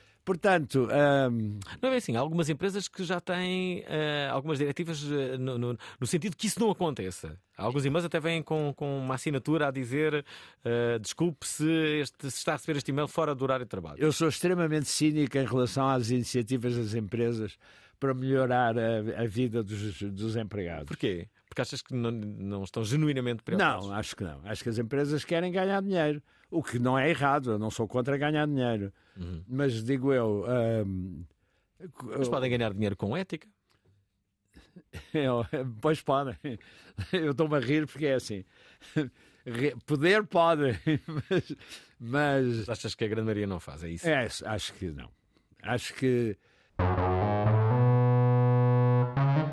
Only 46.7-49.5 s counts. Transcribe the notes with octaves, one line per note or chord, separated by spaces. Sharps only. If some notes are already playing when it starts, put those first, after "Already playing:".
F#2
F#2
G#2
A2
B2
C#3
D#3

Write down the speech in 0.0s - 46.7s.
Portanto, hum, Não é bem assim, há algumas empresas que já têm eh, algumas diretivas eh, no, no- no sentido que isso não aconteça. Alguns e-mails até vêm com, com uma assinatura a dizer eh, desculpe se, este, se está a receber este e-mail fora do horário de trabalho. eu sou extremamente cínico em relação às iniciativas das empresas para melhorar a, a vida dos, dos empregados. Porquê? Porque achas que não, não estão genuinamente preocupados? Não, acho que não. Acho que as empresas querem ganhar dinheiro. O que não é errado, eu não sou contra ganhar dinheiro. Mas digo eu. hum, Mas podem ganhar dinheiro com ética. eu- pois podem. Eu estou-me a rir porque é assim. Poder pode, mas, mas Achas que a grande maioria não faz? É isso? É, acho que não. Acho que